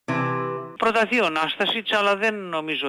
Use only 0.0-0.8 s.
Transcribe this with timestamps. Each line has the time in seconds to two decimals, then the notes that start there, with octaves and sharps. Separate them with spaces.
0.08 C3 E3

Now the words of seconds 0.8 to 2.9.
προταθεί ο Νάστασιτς αλλά δεν νομίζω